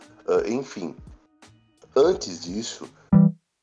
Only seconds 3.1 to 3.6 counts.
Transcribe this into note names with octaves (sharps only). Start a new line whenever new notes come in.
E3 G3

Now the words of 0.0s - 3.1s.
uh, enfim. Antes disso,